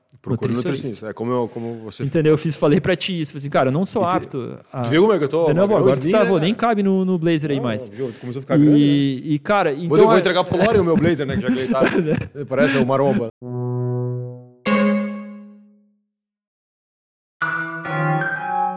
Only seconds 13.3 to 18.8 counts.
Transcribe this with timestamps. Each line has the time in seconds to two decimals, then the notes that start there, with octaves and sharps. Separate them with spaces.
13.43 B2
14.65 G#3 C5 C#5 C#7
17.42 E3 D6 F#6
17.85 D#3 F3 C#4 F4 G4
18.21 G6
18.36 F#3 G5 G#5